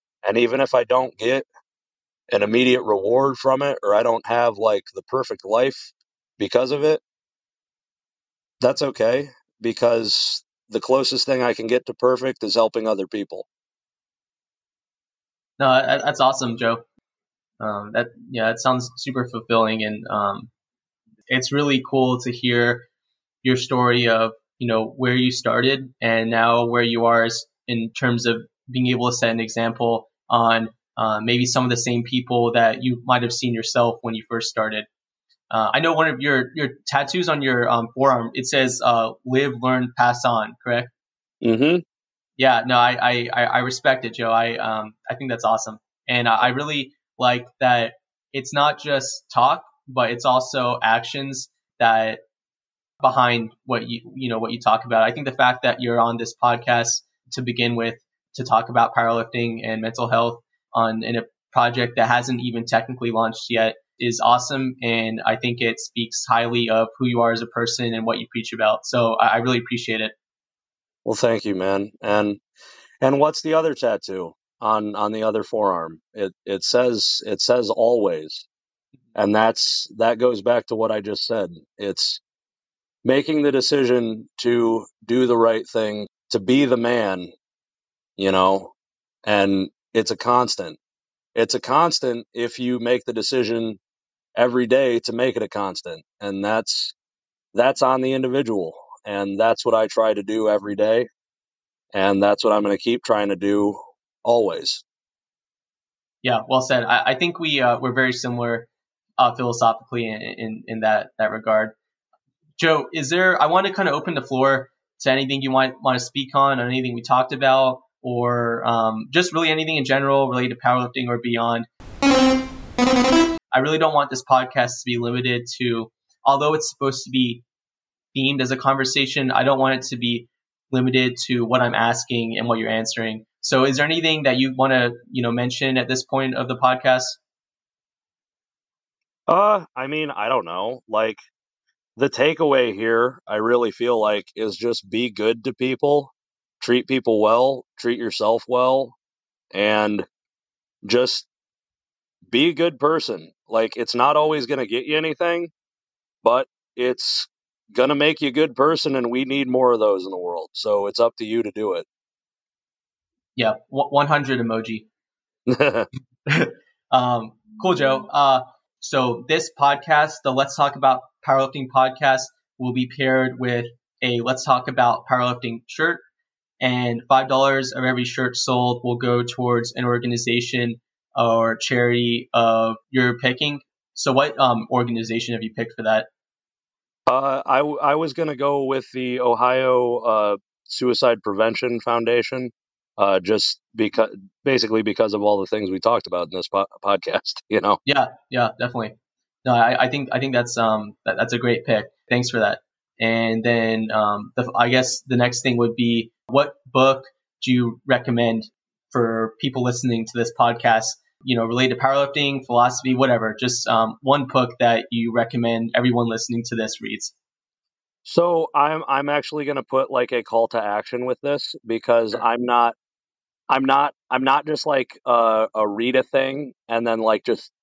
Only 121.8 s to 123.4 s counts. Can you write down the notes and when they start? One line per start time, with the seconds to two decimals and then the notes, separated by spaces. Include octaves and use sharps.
122.03 C#4
122.11 C4
122.78 B3
122.87 C4
122.96 B3
123.04 C4
123.12 E4